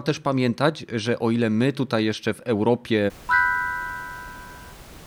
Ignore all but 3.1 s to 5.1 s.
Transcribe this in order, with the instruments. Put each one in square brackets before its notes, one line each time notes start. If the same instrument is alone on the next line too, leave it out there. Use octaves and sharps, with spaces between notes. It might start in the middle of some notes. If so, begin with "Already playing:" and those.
[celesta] B5 E6 F#6 G6 B6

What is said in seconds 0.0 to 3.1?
też pamiętać, że o ile my tutaj jeszcze w Europie